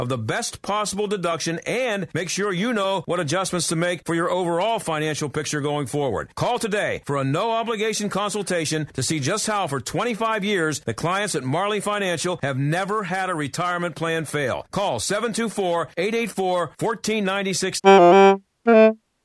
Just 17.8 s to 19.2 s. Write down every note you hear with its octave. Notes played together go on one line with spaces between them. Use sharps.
G3
F3
G3
A#3
A3